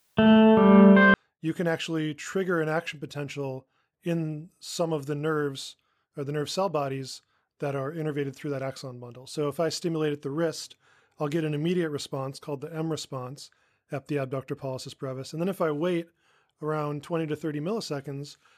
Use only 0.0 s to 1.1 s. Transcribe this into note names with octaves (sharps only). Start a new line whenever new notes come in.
A3
G3
C5